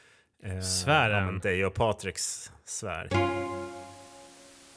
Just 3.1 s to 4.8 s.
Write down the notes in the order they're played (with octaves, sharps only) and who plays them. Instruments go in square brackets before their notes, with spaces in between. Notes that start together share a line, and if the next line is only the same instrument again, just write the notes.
[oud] C#4 F4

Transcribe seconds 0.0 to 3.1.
eh, Sfären. Ja, men dig och Patriks sfär?